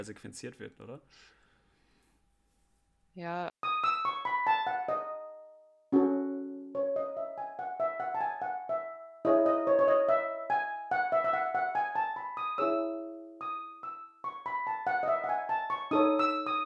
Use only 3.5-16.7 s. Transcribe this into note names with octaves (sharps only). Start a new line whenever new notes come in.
D#6
E6
C#6
B5
A5
F#5
D#5
C#4 F#4 A4
C#5
D#5
E5
G#5
F#5
E5
F#5
A5
G#5
F#5
E5
E4 G#4 C#5 D#5
D#5
C#5
C#5
D#5
E5
G#5
F#5
E5
E5
F#5
F#5
G#5
A5
B5
D#6
E4 G#4 C#5 E6
D#6
E6
C#6
B5
A5
F#5
D#5
E5
F#5
G#5
A5
C#6
D#4 A4 C#5 D#6
E6
D#6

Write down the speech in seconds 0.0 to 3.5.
sequenziert wird, oder? Ja,